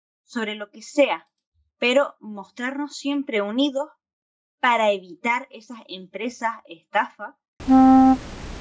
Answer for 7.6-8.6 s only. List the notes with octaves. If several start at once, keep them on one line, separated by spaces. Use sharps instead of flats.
C4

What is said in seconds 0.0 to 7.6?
sobre lo que sea, pero mostrarnos siempre unidos para evitar esas empresas estafa